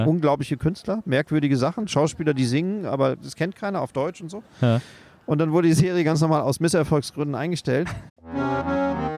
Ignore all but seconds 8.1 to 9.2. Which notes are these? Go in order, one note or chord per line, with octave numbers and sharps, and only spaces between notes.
E2
C3 C#4
E2
F#3 C#4
D#2
D#3 C4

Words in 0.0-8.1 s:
Unglaubliche Künstler, merkwürdige Sachen, Schauspieler, die singen, aber das kennt keiner auf Deutsch und so. Ja. Und dann wurde die Serie ganz normal aus Misserfolgsgründen eingestellt,